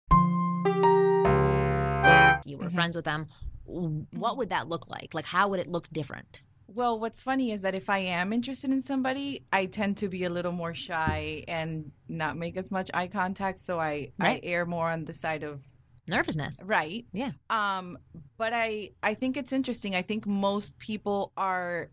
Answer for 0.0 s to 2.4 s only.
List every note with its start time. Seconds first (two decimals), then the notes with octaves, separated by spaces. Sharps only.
0.11 D3 F3 C6
0.65 G4
0.83 A#5
1.25 C#2
2.04 C#3 E3 G5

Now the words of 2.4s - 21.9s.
You were Mhm. friends with them. What would that look like? Like, how would it look different? Well, what's funny is that if I am interested in somebody, I tend to be a little more shy and not make as much eye contact. So I, Right. I err more on the side of Nervousness. right. Yeah. Um, but I I think it's interesting. I think most people are.